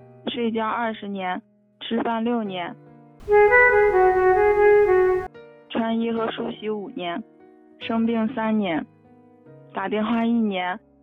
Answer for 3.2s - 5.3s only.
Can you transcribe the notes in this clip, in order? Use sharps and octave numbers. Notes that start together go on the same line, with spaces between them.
G#4
B4
G#4
F#4
F#4
G#4
G#4
F#4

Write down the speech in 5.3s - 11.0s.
穿衣和梳洗五年，生病三年，打电话一年，